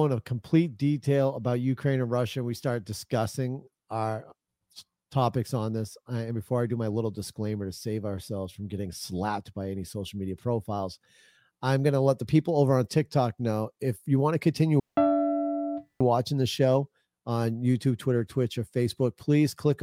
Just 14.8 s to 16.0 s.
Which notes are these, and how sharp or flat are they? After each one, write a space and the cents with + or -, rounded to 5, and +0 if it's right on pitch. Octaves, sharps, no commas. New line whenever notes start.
D4 -10 E5 +35